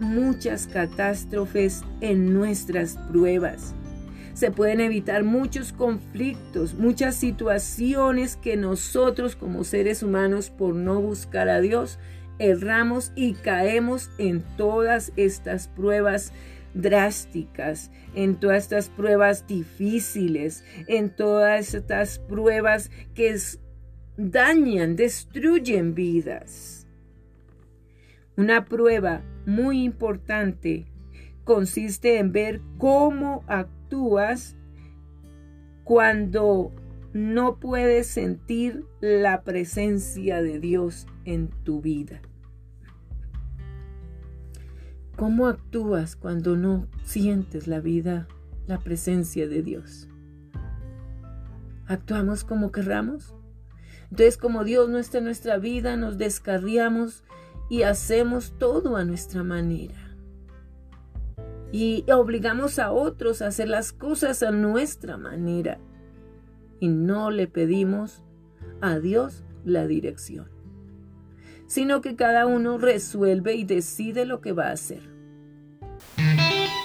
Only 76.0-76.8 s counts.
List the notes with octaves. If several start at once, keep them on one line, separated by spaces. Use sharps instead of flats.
D#3
E4
G4
B5